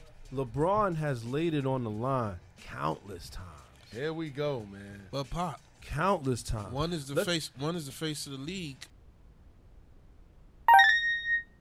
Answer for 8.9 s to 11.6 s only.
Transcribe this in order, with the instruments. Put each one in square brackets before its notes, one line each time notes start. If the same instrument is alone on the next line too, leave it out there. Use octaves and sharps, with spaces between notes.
[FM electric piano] A#5
G5
A#6
A6
A#6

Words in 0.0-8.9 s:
LeBron has laid it on the line countless times. Here we go, man. But Pop, Countless times. one is the Let- face, one is the face of the league.